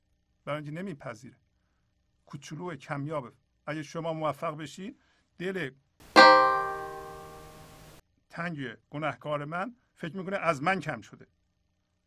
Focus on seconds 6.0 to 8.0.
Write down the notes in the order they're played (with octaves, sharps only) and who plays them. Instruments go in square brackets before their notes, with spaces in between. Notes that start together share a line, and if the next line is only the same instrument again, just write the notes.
[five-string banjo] D#3 C4 G4 C5